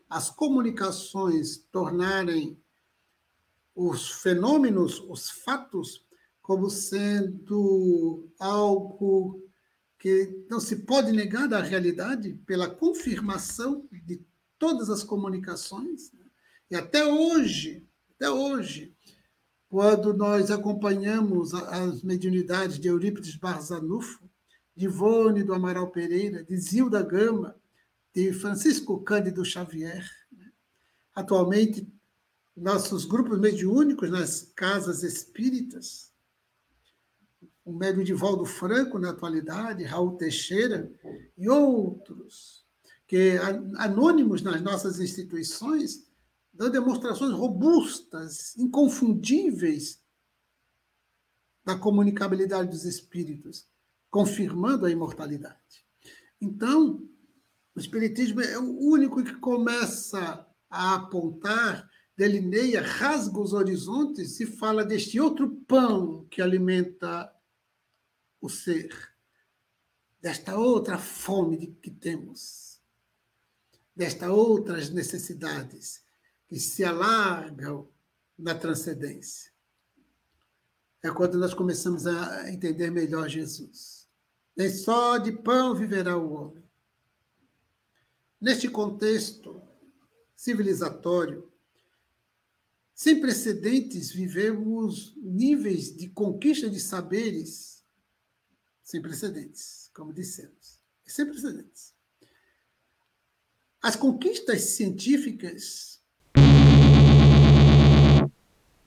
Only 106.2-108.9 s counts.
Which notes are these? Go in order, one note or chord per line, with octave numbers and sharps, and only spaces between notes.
D2 C#3